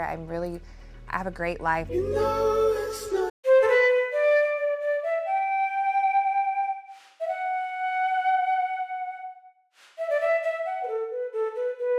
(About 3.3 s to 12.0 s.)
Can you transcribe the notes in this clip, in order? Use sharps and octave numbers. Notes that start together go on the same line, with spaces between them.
C5
A4
B4
D5
D5
D5
E5
G5
E5
F#5
E5
D5
E5
E5
F#5
B4
A4
B4
A4
B4
B4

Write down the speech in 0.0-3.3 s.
I'm really, I have a great life. You know